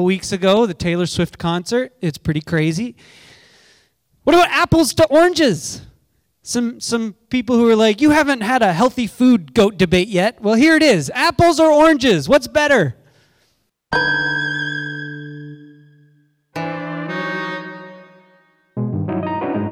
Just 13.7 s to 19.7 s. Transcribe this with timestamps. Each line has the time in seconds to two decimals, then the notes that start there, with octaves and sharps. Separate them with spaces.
13.93 D3 D#4 B4 G6 G#6
16.56 E3 D4 E4 C5
17.08 F#3 D#4 C#5
18.77 B2 G#3
18.93 G2 D#3
19.08 F#3 D#4 E4
19.23 D#5 A#5
19.41 C#4 D4 E4 F#4 B4
19.55 G#2 G#3 D#4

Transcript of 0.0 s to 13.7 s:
weeks ago, the Taylor Swift concert. It's pretty crazy. What about apples to oranges? Some some people who are like, "You haven't had a healthy food goat debate yet." Well, here it is. Apples or oranges? What's better?